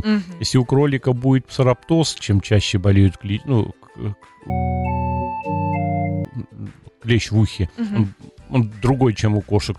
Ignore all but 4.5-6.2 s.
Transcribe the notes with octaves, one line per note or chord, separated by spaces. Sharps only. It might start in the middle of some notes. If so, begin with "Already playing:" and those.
Already playing: E2 B2 F#3 F#5
A5
G2 D#3 F#3 A5
F5